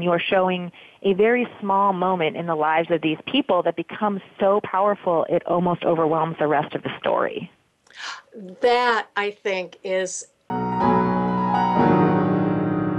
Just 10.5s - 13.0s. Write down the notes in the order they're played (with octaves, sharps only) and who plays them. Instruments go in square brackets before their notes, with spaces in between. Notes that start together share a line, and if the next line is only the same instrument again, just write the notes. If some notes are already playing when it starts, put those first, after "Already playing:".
Already playing: [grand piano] B1 B2 F#3 F#5 A#5
A#5
B1 B2 F#3 G#5 B5
B5
A#5
G#5
F#5 A#5
A#1 G#2 D#3 F#3